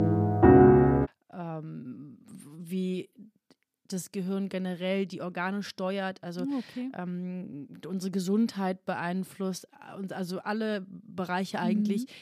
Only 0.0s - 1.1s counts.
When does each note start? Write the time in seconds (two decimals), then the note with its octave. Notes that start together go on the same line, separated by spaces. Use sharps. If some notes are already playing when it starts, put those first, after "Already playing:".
Already playing: G#2 E3
0.43 C#2 B2 F#4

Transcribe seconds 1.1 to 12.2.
ähm, wie das Gehirn generell die Organe steuert, also oh, okay. ähm, unsere Gesundheit beeinflusst, also alle Bereiche eigentlich mhm.